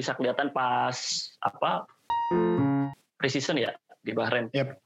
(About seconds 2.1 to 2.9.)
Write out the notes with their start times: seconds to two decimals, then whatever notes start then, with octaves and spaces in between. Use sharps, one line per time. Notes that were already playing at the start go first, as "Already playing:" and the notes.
Already playing: A#5
2.31 F3 A3
2.58 C#3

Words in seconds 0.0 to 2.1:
bisa kelihatan pas apa